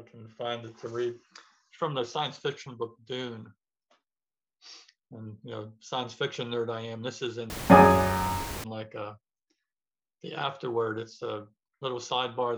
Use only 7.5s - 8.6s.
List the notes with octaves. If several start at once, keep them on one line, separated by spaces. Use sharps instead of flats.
F#2 C#4 G#4 D5 G#5 D#6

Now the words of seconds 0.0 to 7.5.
can find it to read. It's from the science fiction book Dune. And you know, science fiction nerd I am. This is in